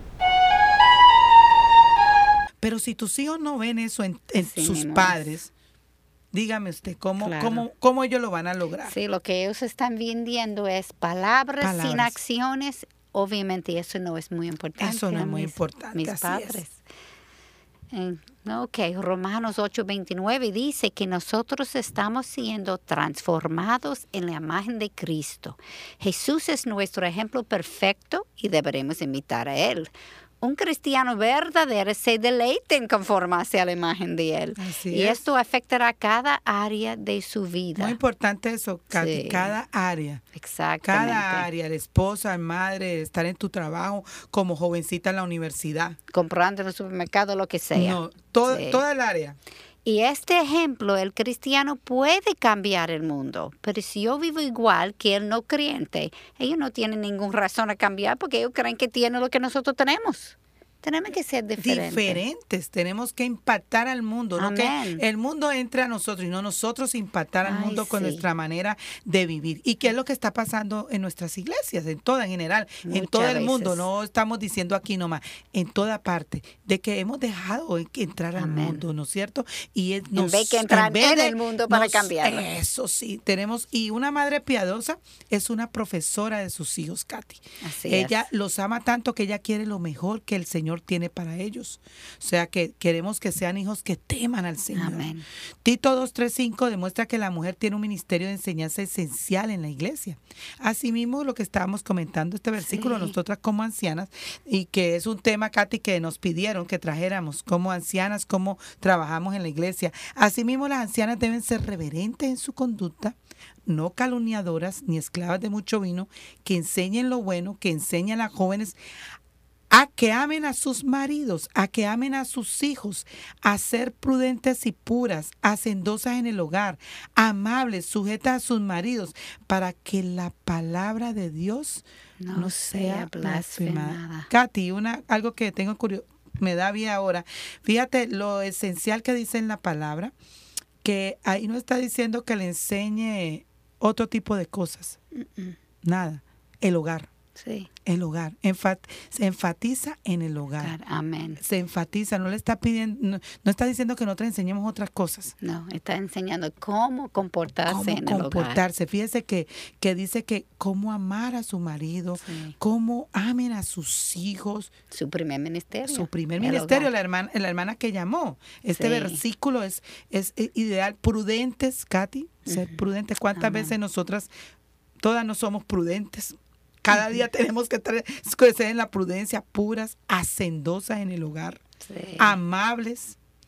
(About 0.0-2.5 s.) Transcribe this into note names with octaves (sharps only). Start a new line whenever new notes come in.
F#5
G#5
B5
A#5
A#5
G#5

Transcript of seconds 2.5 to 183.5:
Pero si tus hijos no ven eso en, sus padres, dígame usted, ¿cómo, cómo, ¿cómo ellos lo van a lograr? Sí, lo que ellos están viendo es palabras, sin acciones. Obviamente eso no es muy importante. Eso no es muy importante. Mis padres. Ok, Romanos 8:29 dice que nosotros estamos siendo transformados en la imagen de Cristo. Jesús es nuestro ejemplo perfecto y deberemos imitar a Él un cristiano verdadero se deleite en conformarse a la imagen de Él. y esto afectará cada área de su vida. Muy importante eso, cada área. Exactamente. Cada área, la esposa, madre, estar en tu trabajo, como jovencita en la universidad. Comprando en el supermercado, lo que sea. No, todo, toda el área. Y este ejemplo, el cristiano puede cambiar el mundo, pero si yo vivo igual que el no creyente, ellos no tienen ninguna razón a cambiar porque ellos creen que tienen lo que nosotros tenemos. Tenemos que ser diferentes. Diferentes. Tenemos que impactar al mundo. No que el mundo entre a nosotros y no nosotros impactar al mundo con nuestra manera de vivir. ¿Y qué es lo que está pasando en nuestras iglesias? En toda, en general. en todo el mundo. No estamos diciendo aquí nomás. En toda parte. De que hemos dejado entrar al mundo, ¿no es cierto? Y nos, en vez que entrar en, el mundo para cambiarlo. Eso sí. Tenemos. Y una madre piadosa es una profesora de sus hijos, Katy. ella los ama tanto que ella quiere lo mejor que el Señor tiene para ellos. O sea que queremos que sean hijos que teman al Señor. Amén. Tito 2.3.5 demuestra que la mujer tiene un ministerio de enseñanza esencial en la iglesia. Asimismo, lo que estábamos comentando este versículo, nosotras como ancianas, y que es un tema, Katy, que nos pidieron que trajéramos como ancianas, cómo trabajamos en la iglesia. Asimismo, las ancianas deben ser reverentes en su conducta, no calumniadoras ni esclavas de mucho vino, que enseñen lo bueno, que enseñen a las jóvenes a que amen a sus maridos, a que amen a sus hijos, a ser prudentes y puras, hacendosas en el hogar, amables, sujetas a sus maridos, para que la palabra de Dios no, sea blasfemada. Katy, una, algo que tengo curioso, me da bien ahora. Fíjate lo esencial que dice en la palabra, que ahí no está diciendo que le enseñe otro tipo de cosas. Nada. El hogar. Sí. El hogar. se enfatiza en el hogar. Amén. Se enfatiza, no le está pidiendo, no, está diciendo que nosotros enseñemos otras cosas. No, está enseñando cómo comportarse en el comportarse. Fíjese que, que dice que cómo amar a su marido, cómo amen a sus hijos. Su primer ministerio. Su primer ministerio, la hermana, la hermana que llamó. Este versículo es, es ideal. Prudentes, Katy, ser prudentes. ¿Cuántas veces nosotras, todas no somos prudentes? Cada día tenemos que crecer en la prudencia, puras, hacendosas en el hogar, amables,